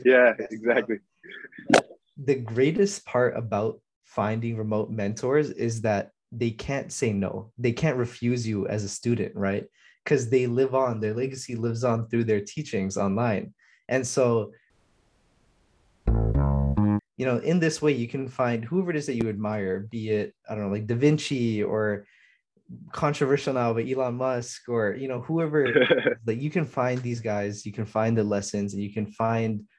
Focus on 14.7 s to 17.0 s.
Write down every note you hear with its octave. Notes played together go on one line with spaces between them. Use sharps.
A1
C#2
G#2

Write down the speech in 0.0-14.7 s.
Yeah, exactly. The greatest part about finding remote mentors is that they can't say no. They can't refuse you as a student, right? Because they live on, their legacy lives on through their teachings online. And so,